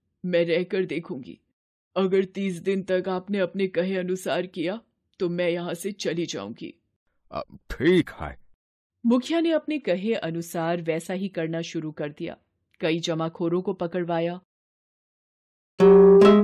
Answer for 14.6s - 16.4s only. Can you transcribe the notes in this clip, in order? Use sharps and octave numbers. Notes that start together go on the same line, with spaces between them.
F#3 G4
G#3 E5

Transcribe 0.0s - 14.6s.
मैं रहकर देखूँगी। अगर तीस दिन तक आपने अपने कहे अनुसार किया तो मैं यहाँ से चली जाऊँगी। ठीक है मुखिया ने अपने कहे अनुसार वैसा ही करना शुरू कर दिया। कई जमाखोरों को पकड़वाया